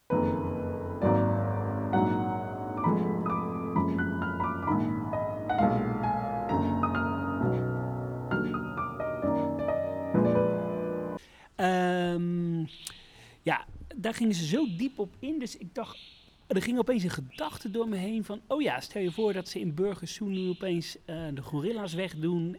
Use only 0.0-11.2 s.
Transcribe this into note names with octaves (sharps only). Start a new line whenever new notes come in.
F#1 F2 D#3 A#3 B4
G#1 G#2 F#3 A#3 D5
A#1 G#2 F#3 A#3 F#5
D6
F1 F2 F3 G#3 B5
D#6
D6
F#1 F#2 F3 G#3 B5
F#6
F6
B5
D6
D6
A#1 G#2 D#3 B5
D#5
F#5
B1 A#2 G#3 F5
G#5
F#1 F#2 D3 A#5
D#6
F6
B1 B2 F#3
D#2 D3 F#3 F6
D#6
D6
D#5
F#2 D#3 A#3 D5
D5
D#5
A#1 A#2 F3 G#3 B4
D5
B4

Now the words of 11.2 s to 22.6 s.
Ehm, ja, daar gingen ze zo diep op in. Dus ik dacht, er ging opeens een gedachte door me heen van... Oh ja, stel je voor dat ze in Burgersoen nu opeens eh, de gorilla's wegdoen...